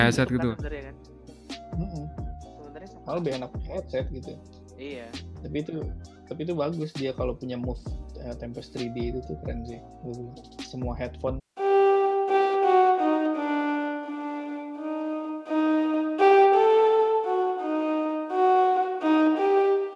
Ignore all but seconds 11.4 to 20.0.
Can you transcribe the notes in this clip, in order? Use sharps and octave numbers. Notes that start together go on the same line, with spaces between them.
G4
G4
F#4
D#4
D4
D4
D#4
D#4
G4
A4
F#4
D#4
F#4
D#4
G4